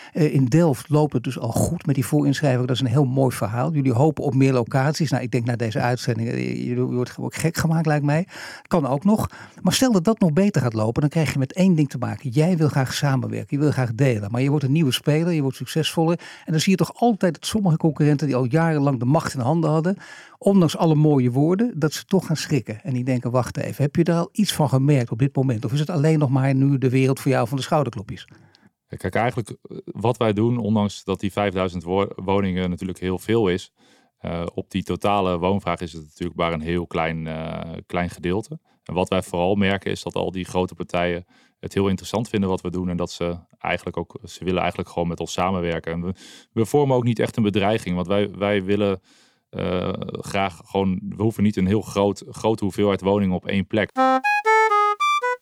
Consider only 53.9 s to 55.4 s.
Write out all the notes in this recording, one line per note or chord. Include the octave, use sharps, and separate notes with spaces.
C4
G#5
A4
G#4
D6
B4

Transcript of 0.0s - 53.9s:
Uh, in Delft loopt het dus al goed met die voorinschrijving. Dat is een heel mooi verhaal. Jullie hopen op meer locaties. Nou, ik denk na deze uitzending, eh, je wordt gewoon gek gemaakt lijkt mij. Kan ook nog. Maar stel dat dat nog beter gaat lopen, dan krijg je met één ding te maken. Jij wil graag samenwerken, je wil graag delen. Maar je wordt een nieuwe speler, je wordt succesvoller. En dan zie je toch altijd dat sommige concurrenten die al jarenlang de macht in handen hadden, ondanks alle mooie woorden, dat ze toch gaan schrikken. En die denken, wacht even, heb je daar al iets van gemerkt op dit moment? Of is het alleen nog maar nu de wereld voor jou van de schouderklopjes? Kijk, eigenlijk eh, wat wij doen, ondanks dat die 5000 woningen natuurlijk heel veel is, uh, op die totale woonvraag is het natuurlijk maar een heel klein, uh, klein gedeelte. En wat wij vooral merken is dat al die grote partijen het heel interessant vinden wat we doen. En dat ze eigenlijk ook, ze willen eigenlijk gewoon met ons samenwerken. En we, vormen ook niet echt een bedreiging, want wij, wij willen uh, graag gewoon, we hoeven niet een heel groot, grote hoeveelheid woningen op één plek.